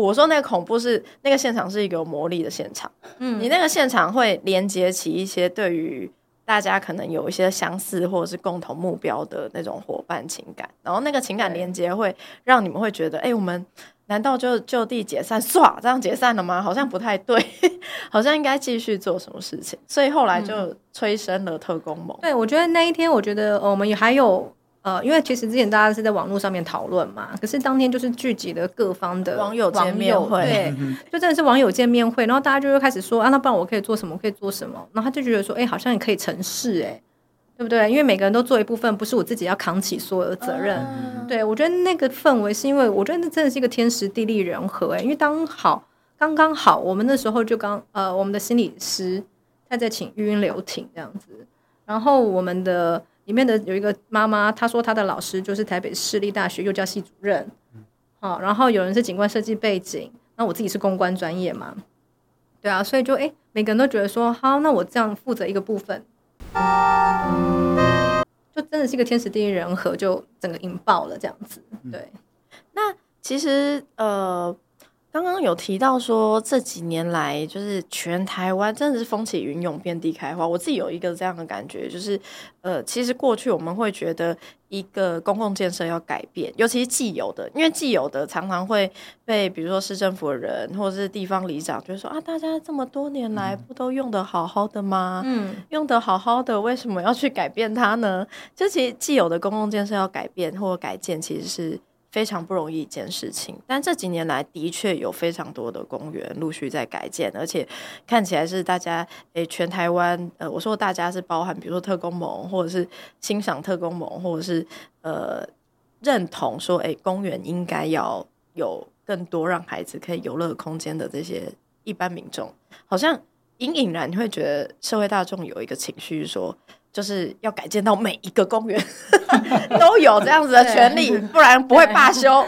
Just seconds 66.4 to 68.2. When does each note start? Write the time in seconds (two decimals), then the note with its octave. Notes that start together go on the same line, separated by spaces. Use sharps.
66.55 F#3 G4 A#4 A5
67.22 F2 D5
67.77 B2 C5 D#5